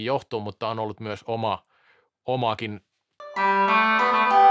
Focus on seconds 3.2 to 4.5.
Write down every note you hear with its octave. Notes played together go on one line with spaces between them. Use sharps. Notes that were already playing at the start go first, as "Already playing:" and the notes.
Already playing: D5
G3 B5
A3 D5
B3 B5
A3
B3 G4